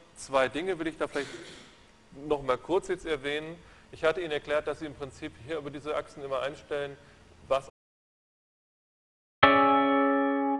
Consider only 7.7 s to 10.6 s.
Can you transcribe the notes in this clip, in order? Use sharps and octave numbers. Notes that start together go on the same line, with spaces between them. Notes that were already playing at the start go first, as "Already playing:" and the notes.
C#4 G#4 C#5 D5 E5